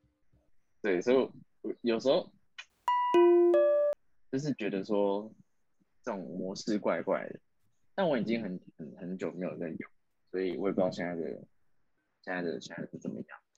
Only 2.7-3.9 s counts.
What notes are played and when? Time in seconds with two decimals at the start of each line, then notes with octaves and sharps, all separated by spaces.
2.88 B5
3.14 F4
3.54 D5